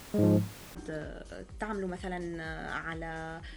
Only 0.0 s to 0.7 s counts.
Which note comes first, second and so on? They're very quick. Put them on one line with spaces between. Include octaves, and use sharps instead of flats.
G#3 G#2 F3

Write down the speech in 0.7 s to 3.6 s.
تعملوا مثلا على